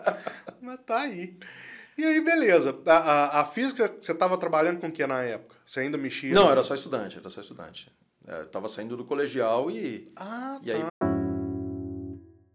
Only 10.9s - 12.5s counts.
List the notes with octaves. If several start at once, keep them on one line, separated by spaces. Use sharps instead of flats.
F2 G#2 C#4 E4 F#4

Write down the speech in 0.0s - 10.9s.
Mas tá aí. E aí, beleza. A, a, a física, você tava trabalhando com o que na época? Você ainda mexia? Não, era só estudante, era só estudante. É, Eu tava saindo do colegial e, Ah, e aí tá.